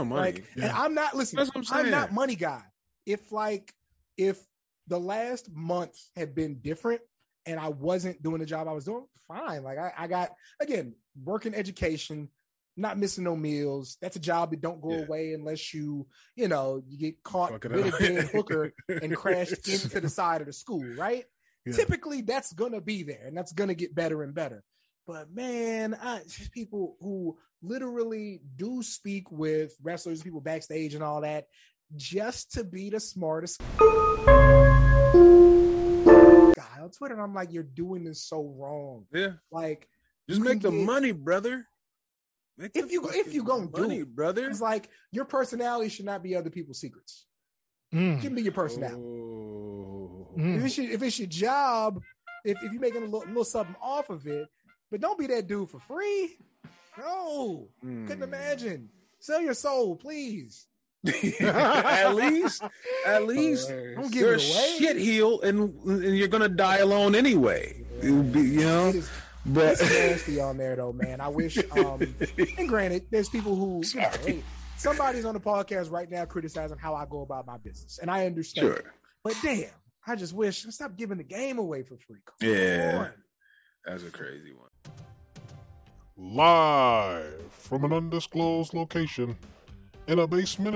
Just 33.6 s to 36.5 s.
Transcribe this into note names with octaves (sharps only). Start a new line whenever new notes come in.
A4 D#6
G#1 C3 C#5 C6 G#6
F4
E4 F4 A4 C5 D5 A5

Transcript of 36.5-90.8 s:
guy on Twitter. And I'm like, you're doing this so wrong. Yeah. Like, Just make the get- money, brother. Make If the you- if you gonna do it. brother. it's like your personality should not be other people's secrets. Mm. It can be your personality. Oh. Mm. If it's your, if it's your job, if, if you're making a little, little something off of it, but don't be that dude for free. No, Hmm. couldn't imagine. Sell your soul, please. at least, at least, Don't give you're it a away. shit heel, and and you're gonna die alone anyway. It'll be, you know, It is but it's nasty on there though, man. I wish. Um, and granted, there's people who you know, hey, somebody's on the podcast right now criticizing how I go about my business, and I understand. sure, But damn, I just wish stop giving the game away for free. Come yeah, on. that's a crazy one. Live from an undisclosed location in a basement